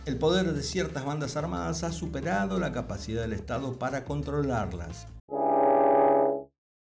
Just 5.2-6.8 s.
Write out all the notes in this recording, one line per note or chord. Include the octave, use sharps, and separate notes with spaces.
C#2 C#3 D4 E4 G4 G#4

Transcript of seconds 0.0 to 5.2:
El poder de ciertas bandas armadas ha superado la capacidad del Estado para controlarlas.